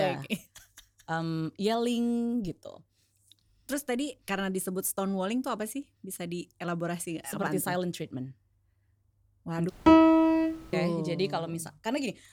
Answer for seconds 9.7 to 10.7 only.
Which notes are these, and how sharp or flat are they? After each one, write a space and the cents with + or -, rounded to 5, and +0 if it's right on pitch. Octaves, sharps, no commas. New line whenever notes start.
E4 -40